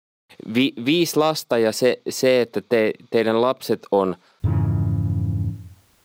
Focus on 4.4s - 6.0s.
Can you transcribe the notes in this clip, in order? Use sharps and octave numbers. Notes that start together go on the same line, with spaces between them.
F2 G#2 C#3 E3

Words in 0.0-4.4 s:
Vi, viisi lasta ja se, se että te, teidän lapset on